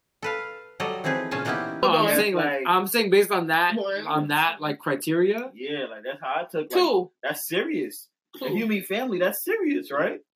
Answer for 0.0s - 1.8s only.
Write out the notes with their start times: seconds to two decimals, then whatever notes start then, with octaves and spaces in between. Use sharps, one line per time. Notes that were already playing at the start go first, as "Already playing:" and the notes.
0.22 A4 B4 F5
0.80 F#3 G3 A4 D5 D#5
1.04 E3 F3 C4 D#4 G#4 B4
1.31 A#2 C#3 C#4 F4 G#5 A5
1.45 E3 A#3 B3 D#4 E4 G4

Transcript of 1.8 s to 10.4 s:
no, on. I'm saying like, Like- I'm saying based on that One. on that like criteria. Yeah, like that's how I took. Like, two, That's serious. two, If you meet family, that's serious, right?